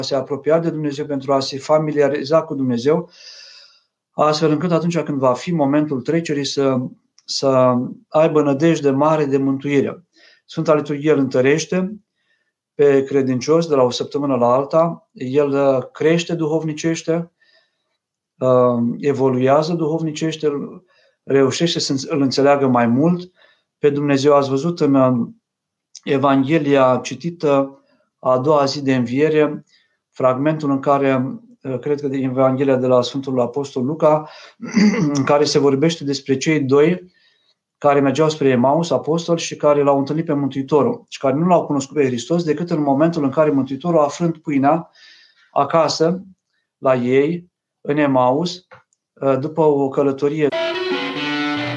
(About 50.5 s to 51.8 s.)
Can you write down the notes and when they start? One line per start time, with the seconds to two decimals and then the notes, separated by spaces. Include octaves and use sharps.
50.53 F4 E5
50.74 F#4
50.91 C#4 B4
51.16 D3
51.57 B2 D4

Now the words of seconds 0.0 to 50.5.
se apropia de Dumnezeu, pentru a se familiariza cu Dumnezeu, astfel încât atunci când va fi momentul trecerii să, să aibă nădejde mare de mântuire. Sfânta Liturghie îl întărește pe credincios de la o săptămână la alta, el crește duhovnicește, evoluează duhovnicește, reușește să îl înțeleagă mai mult, pe Dumnezeu. Ați văzut în Evanghelia citită a doua zi de înviere, fragmentul în care, cred că de Evanghelia de la Sfântul Apostol Luca, în care se vorbește despre cei doi care mergeau spre Emaus, apostoli, și care l-au întâlnit pe Mântuitorul și care nu l-au cunoscut pe Hristos decât în momentul în care Mântuitorul, aflând pâinea acasă, la ei, în Emaus, după o călătorie